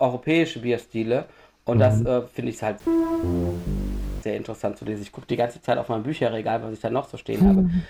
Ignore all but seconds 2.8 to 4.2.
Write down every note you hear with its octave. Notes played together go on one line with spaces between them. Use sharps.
E4
F2
G1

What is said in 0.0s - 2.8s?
europäische Bierstile. Und mhm. das äh, finde ich halt